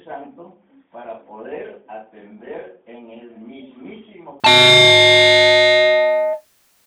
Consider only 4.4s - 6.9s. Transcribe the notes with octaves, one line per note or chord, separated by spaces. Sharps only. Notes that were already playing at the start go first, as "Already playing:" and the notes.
D#5 A5